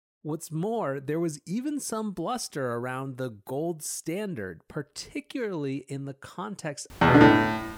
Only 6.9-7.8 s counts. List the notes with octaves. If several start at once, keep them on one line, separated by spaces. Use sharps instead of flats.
E2
B2
D3
A2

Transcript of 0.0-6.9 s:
What's more, there was even some bluster around the gold standard, particularly in the context